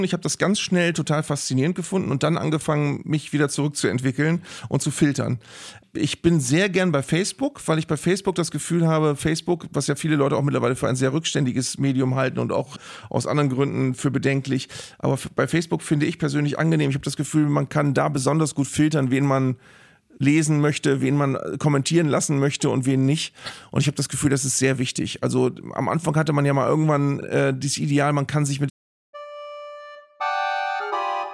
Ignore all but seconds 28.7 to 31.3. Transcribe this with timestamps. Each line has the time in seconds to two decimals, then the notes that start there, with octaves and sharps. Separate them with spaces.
29.14 D5
30.20 D5 F#5 G5 A5 D6 D#6
30.80 G#4 F6
30.92 F4 G4 D5 G#5 B5 D#6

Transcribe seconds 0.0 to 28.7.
Ich habe das ganz schnell total faszinierend gefunden und dann angefangen, mich wieder zurückzuentwickeln und zu filtern ich bin sehr gern bei Facebook, weil ich bei Facebook das Gefühl habe, Facebook, was ja viele Leute auch mittlerweile für ein sehr rückständiges Medium halten und auch aus anderen Gründen für bedenklich. Aber bei Facebook finde ich persönlich angenehm. Ich habe das Gefühl, man kann da besonders gut filtern, wen man lesen möchte, wen man kommentieren lassen möchte und wen nicht. Und ich habe das Gefühl, das ist sehr wichtig. Also am Anfang hatte man ja mal irgendwann äh, dieses Ideal, man kann sich mit